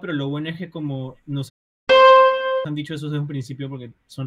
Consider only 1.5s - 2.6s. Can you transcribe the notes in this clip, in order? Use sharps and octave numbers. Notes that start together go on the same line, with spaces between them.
C5